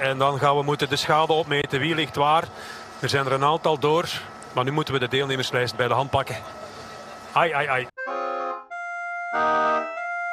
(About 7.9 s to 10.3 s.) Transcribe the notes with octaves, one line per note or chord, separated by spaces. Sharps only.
C5
C4 F4 G#4 C#5
F5
A#3 D#4 G4 F#5
E5
F5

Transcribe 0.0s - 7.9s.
En dan gaan we moeten de schade opmeten. Wie ligt waar? Er zijn er een aantal door. Maar nu moeten we de deelnemerslijst bij de hand pakken. Ai, ai, ai.